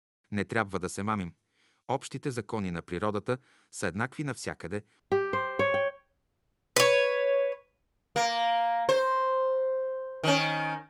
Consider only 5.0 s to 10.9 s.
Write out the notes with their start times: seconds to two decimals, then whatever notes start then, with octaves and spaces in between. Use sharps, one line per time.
5.12 G4
5.33 C5
5.59 C#5
5.74 G5
6.76 B4 C#5
8.16 A#3
8.89 C5
10.24 D#3 C#4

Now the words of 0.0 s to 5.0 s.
Не трябва да се мамим. Общите закони на природата са еднакви навсякъде